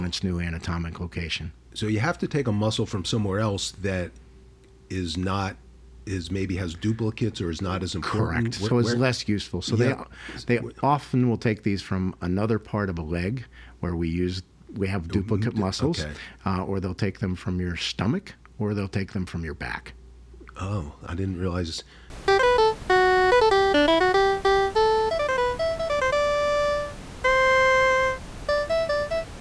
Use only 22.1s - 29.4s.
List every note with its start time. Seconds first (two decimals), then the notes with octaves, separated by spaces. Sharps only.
22.28 G4
22.39 C5
22.43 B4
22.58 A4
22.90 F#4
23.32 B4
23.41 A4
23.51 G4
23.74 D4
23.88 E4
24.01 F#4
24.14 G4
24.45 G4
24.76 A4
25.11 E5
25.19 D5
25.28 C5
25.38 B4
25.59 E5
25.80 E5
25.90 D5
26.02 C5
26.13 D5
27.25 C5
28.48 D5
28.70 E5
28.89 D5
29.11 E5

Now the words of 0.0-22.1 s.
on its new anatomic location. So you have to take a muscle from somewhere else that is not is maybe has duplicates or is not as important. Correct. Where, so it's where? less useful. So yeah. they they often will take these from another part of a leg where we use we have duplicate muscles, okay. uh, or they'll take them from your stomach, or they'll take them from your back. Oh, I didn't realize